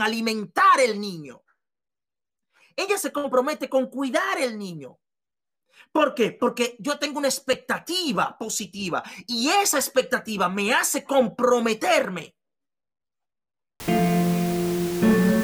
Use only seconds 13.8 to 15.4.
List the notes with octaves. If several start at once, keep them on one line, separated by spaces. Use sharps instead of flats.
F3 A3 F4
F#3 A3 C#5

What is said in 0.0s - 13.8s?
alimentar el niño. Ella se compromete con cuidar el niño. ¿Por qué? Porque yo tengo una expectativa positiva y esa expectativa me hace comprometerme.